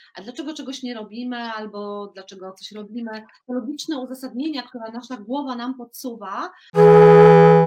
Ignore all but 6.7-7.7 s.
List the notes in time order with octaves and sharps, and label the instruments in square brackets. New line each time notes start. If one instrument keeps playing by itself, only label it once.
[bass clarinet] E3 [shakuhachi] G#4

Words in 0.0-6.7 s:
dlaczego czegoś nie robimy albo dlaczego coś robimy. Te logiczne uzasadnienia, które nasza głowa nam podsuwa,